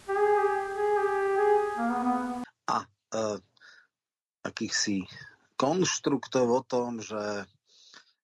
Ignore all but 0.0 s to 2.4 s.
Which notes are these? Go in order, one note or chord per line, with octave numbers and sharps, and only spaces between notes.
G4
G#4
G4
G#4
G4
G#4
A#3
B3
B3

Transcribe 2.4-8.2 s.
a e, akýchsi konštruktov o tom, že